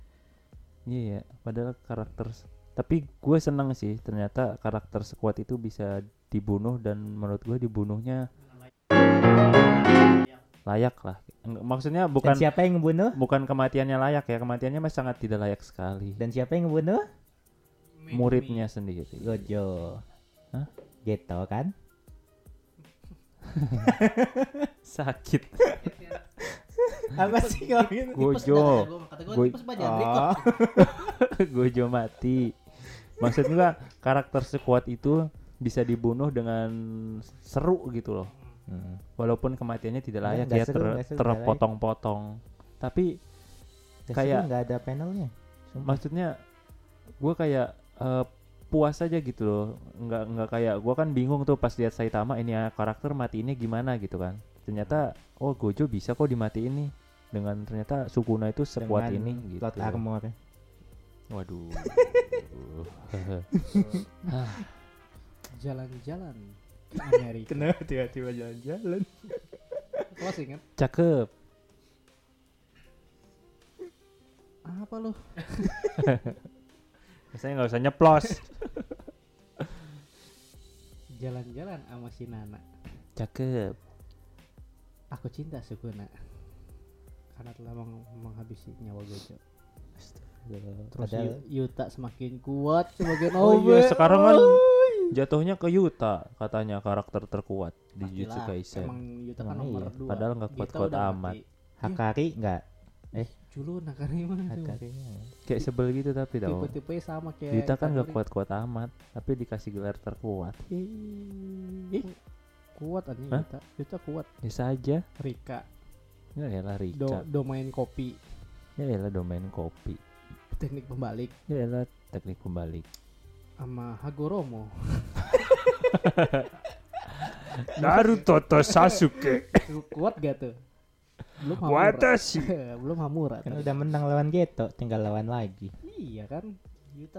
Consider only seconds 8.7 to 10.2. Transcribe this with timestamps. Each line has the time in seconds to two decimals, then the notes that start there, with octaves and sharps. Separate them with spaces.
8.90 G#2 F3 A#3 C#4 C#5
9.22 A#1 A#2 F#3 A#3
9.37 D#5
9.53 C#2 C#3 G#3 C#5
9.85 G#2 F#4
9.87 F3 C4
9.95 F#4
10.01 G#4